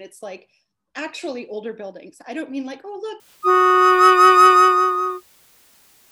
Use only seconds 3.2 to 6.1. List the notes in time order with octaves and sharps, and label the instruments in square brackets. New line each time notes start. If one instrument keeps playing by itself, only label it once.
[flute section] F#4 D#6